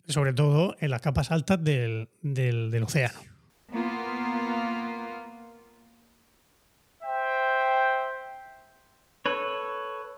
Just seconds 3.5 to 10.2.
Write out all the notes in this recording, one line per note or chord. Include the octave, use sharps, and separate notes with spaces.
A#3 B3 F4
C5 E5 G5
A4 B4 C#5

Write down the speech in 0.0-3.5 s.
sobre todo en las capas altas del, del- del océano.